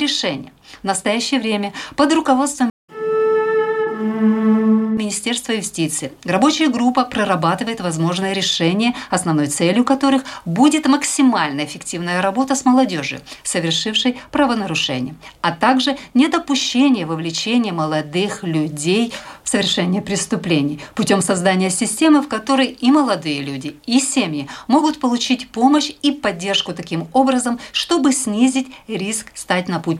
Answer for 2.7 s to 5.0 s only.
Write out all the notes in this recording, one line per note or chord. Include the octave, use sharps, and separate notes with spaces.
A4
A3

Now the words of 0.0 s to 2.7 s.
решение– в настоящее время под руководством